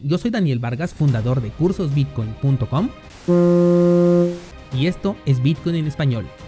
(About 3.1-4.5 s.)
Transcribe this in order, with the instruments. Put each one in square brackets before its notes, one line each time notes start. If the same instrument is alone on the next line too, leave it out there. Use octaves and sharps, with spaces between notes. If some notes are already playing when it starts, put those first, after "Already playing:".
[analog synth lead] F3